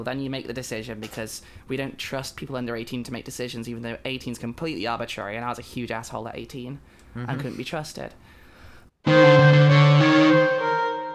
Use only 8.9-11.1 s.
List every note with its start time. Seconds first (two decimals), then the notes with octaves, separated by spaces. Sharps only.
9.08 D#3 C5
9.23 D3
9.39 D3
9.53 D3
9.69 D3 C#5
10.00 D#3 C#5
10.31 C5
10.61 A#4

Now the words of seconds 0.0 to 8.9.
Then you make the decision because we don't trust people under 18 to make decisions even though 18 is completely arbitrary and i was a huge asshole at 18 and mm-hmm. couldn't be trusted.